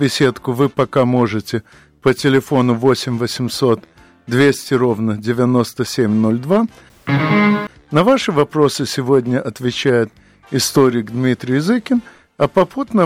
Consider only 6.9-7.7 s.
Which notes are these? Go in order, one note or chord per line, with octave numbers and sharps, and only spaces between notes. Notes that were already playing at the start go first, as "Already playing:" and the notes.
C#3
D#3
G#3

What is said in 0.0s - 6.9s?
беседку вы пока можете по телефону 8 800 200 ровно 9702.